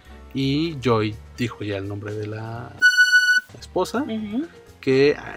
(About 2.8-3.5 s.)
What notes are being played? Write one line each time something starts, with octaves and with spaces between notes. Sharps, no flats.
F#6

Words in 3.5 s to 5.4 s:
esposa que eh,